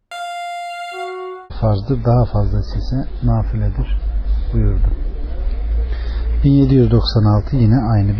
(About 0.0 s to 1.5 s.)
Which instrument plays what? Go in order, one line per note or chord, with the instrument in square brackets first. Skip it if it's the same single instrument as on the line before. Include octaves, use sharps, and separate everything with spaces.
[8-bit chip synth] F5
[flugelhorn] F#4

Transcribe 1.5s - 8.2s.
farzdır. Daha fazlası ise nafiledir buyurdu. 1796 yine aynı.